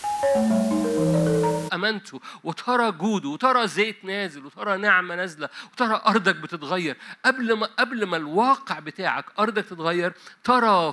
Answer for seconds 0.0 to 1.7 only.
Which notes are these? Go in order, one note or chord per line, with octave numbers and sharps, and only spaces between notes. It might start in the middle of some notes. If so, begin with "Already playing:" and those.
G#5
C#5
A3
G3
D#4
A#4
E3
D5
A4
A#5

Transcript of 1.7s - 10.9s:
أمانته وترى جوده وترى زيت نازل وترى نعمة نازلة وترى أرضك بتتغير. قبل ما قبل ما الواقع بتاعك أرضك تتغير ترى